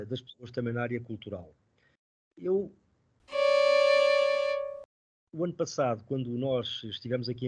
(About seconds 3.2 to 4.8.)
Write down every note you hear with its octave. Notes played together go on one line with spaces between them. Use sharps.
C#5 D5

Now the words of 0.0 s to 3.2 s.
das pessoas também na área cultural. Eu